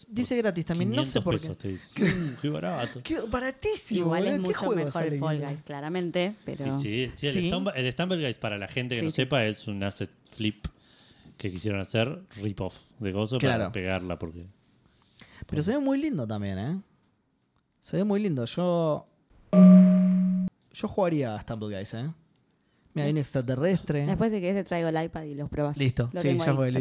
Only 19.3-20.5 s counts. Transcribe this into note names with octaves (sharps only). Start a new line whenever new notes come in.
F#3